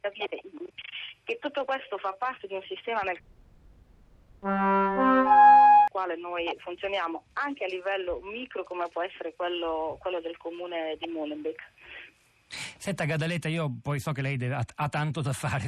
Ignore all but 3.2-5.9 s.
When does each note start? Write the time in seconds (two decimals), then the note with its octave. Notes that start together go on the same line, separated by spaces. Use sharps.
4.46 G3
4.97 C4
5.27 G#5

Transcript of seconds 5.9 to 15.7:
quale noi funzioniamo anche a livello micro come può essere quello, quello del comune di Molenbeek. Senta Gadaletta, io poi so che lei deve, ha, ha, tanto da fare